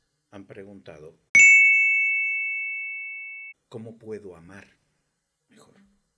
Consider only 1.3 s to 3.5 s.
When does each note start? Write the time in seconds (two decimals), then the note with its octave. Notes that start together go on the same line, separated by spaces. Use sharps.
1.35 C#7 E7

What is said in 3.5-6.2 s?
¿cómo puedo amar mejor?